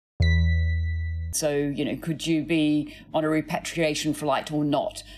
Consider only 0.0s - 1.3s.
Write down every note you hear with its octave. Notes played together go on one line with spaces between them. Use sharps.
E2 B6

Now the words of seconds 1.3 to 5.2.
So, you know, could you be on a repatriation flight or not?